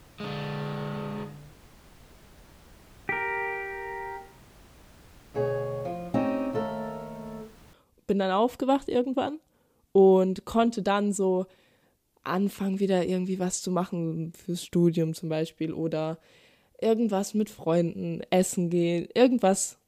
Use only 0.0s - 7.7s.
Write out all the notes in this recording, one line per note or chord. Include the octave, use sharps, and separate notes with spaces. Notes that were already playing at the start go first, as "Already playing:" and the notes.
D3 G#3 D4
G4 A#4
D2 B2 G#4 C#5
F3
C4 C#4 D#4 G4
D#2 A3 A4 A#4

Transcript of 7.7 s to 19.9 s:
Bin dann aufgewacht irgendwann und konnte dann so anfangen, wieder irgendwie was zu machen fürs Studium zum Beispiel oder irgendwas mit Freunden, essen gehen, irgendwas.